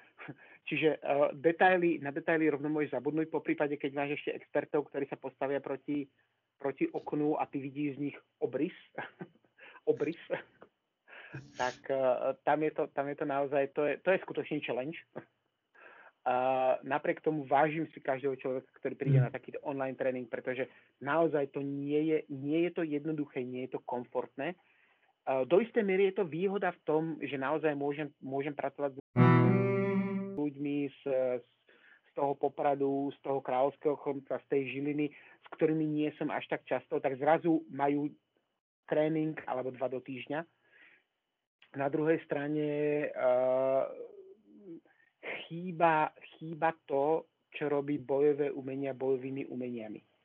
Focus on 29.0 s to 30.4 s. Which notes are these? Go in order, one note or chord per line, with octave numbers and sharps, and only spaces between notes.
B2 E3
G3